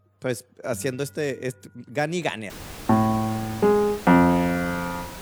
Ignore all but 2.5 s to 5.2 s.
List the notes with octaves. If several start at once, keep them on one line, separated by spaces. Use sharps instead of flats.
A2
G#3
F2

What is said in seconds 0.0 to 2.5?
pues haciendo este, este gane y gane.